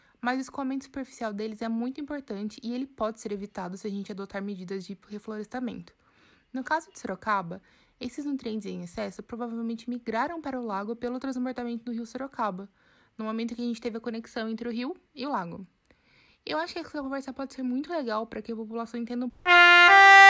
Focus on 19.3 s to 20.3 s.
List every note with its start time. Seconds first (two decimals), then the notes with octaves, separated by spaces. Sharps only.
19.48 F4
19.89 G4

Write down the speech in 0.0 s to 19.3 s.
mas o escoamento superficial deles é muito importante e ele pode ser evitado se a gente adotar medidas de reflorestamento. No caso de Sorocaba, esses nutrientes em excesso provavelmente migraram para o lago pelo transbordamento do rio Sorocaba, no momento que a gente teve a conexão entre o rio e o lago. Eu acho que essa conversa pode ser muito legal para que a população entenda um